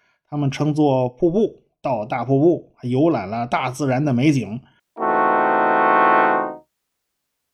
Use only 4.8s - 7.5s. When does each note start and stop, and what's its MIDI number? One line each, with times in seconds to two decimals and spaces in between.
4.99 6.54 37
4.99 6.54 52
4.99 6.54 57
4.99 6.54 60
4.99 6.54 63
4.99 6.54 66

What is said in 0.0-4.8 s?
他们乘坐瀑布到大瀑布，游览了大自然的美景。